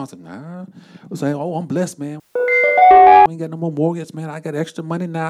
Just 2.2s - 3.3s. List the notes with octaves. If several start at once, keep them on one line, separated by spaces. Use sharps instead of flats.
B4
C7
D5
F#5
G4
G#5